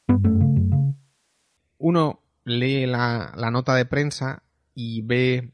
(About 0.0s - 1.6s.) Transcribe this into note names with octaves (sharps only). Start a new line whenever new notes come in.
G2 B3
F#2 A3
C#3
F#2
C#3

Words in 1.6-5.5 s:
uno lee la, la, nota de prensa y ve